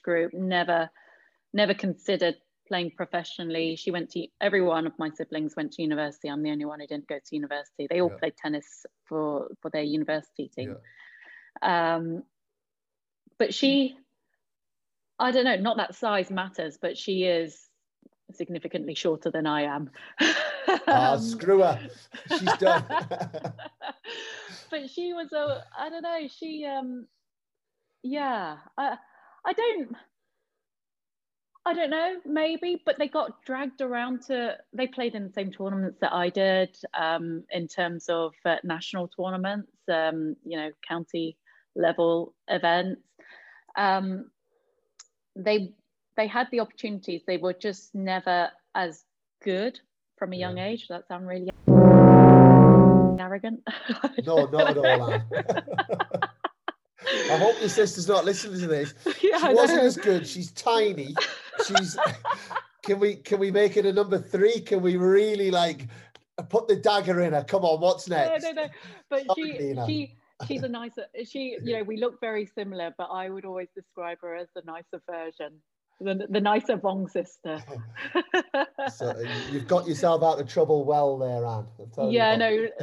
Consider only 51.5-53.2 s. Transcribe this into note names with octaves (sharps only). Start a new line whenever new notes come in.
C2 F#3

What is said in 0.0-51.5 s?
group never never considered playing professionally she went to every one of my siblings went to university i'm the only one who didn't go to university they all yeah. played tennis for for their university team yeah. um, but she i don't know not that size matters but she is significantly shorter than I am. Ah, um, screw her. She's done. but she was a, I don't know, she, um, yeah, I, I don't, I don't know, maybe, but they got dragged around to, they played in the same tournaments that I did um, in terms of uh, national tournaments, um, you know, county level events. Um, they they had the opportunities, they were just never as good from a young yeah. age. That sound really